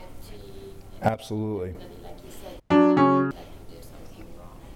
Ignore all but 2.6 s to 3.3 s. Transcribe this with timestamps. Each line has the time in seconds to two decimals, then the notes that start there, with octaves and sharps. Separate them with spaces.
2.70 F#3 D4
2.96 C#3 C#4